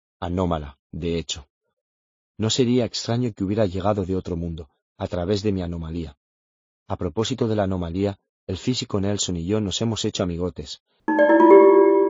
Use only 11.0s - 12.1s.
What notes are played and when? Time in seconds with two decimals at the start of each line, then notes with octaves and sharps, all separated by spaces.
11.08 D#4
11.19 D5
11.29 E4
11.40 F4
11.50 G4